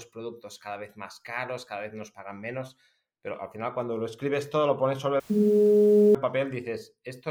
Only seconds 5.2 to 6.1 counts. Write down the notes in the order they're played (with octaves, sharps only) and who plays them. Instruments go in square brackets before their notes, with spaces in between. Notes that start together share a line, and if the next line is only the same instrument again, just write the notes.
[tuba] G#3